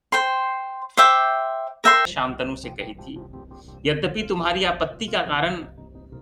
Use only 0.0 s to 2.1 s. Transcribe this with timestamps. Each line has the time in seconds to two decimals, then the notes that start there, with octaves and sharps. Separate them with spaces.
0.12 C5 G5 C6
0.97 C5 E5 G5 D6
1.84 A#4 E5 G5 C6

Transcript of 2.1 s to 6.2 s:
शांतनु से कही थी। यद्यपि तुम्हारी आपत्ति का कारण